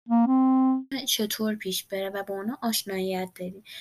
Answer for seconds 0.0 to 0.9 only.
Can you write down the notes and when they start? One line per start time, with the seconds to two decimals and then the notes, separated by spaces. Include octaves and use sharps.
0.09 A#3
0.27 C4